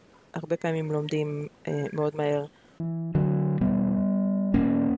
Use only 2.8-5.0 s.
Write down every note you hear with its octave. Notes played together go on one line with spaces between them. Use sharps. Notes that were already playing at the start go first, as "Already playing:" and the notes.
Already playing: E3
D3 F#3
E2 B2 G3 B3
E2 B2 A#3 C#4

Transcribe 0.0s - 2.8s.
הרבה פעמים לומדים אה, מאוד מהר,